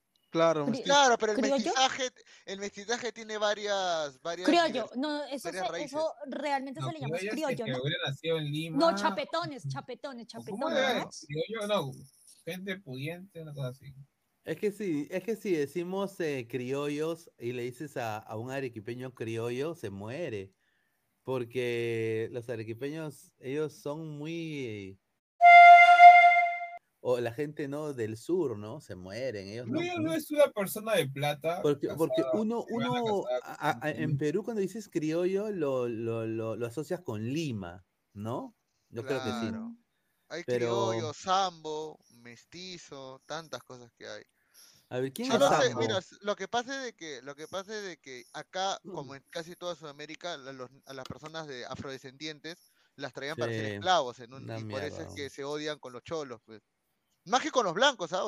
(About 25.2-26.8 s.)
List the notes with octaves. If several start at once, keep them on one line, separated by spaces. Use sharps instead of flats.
F5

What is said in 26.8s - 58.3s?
o la gente no del sur, ¿no? Se mueren, ellos no. Es una persona de plata. Porque, porque uno, uno a- en Perú cuando dices criollo lo, lo, lo, lo asocias con Lima, ¿no? Yo creo que sí. Claro. Hay Pero- criollo, sambo, mestizo, tantas cosas que hay. A ver, ¿quién Yo es no sé, mira, lo que pasa es de que, lo que pasa es de que acá, como en casi toda Sudamérica, a, los- a las personas de afrodescendientes las traían para ser esclavos, en un- una y por eso es que se odian con los cholos, pues. Más que con los blancos, ¿sabes?